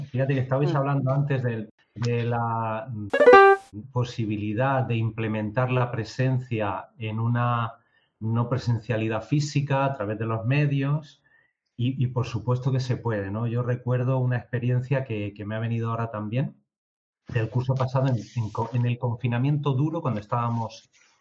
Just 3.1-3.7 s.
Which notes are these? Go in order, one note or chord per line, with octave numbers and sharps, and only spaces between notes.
C#5
D5
B4
G4